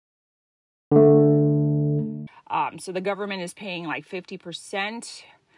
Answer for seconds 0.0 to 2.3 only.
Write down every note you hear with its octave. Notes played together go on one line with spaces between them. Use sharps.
D3 A3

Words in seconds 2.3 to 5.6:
Um, so the government is paying like 50%